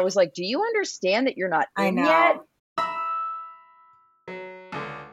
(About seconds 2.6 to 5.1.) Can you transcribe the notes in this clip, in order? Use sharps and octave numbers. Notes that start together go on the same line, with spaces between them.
E5 A#5 B5 E6
F#3
C#2 D3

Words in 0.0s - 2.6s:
was like, do you understand that you're not I in know. yet?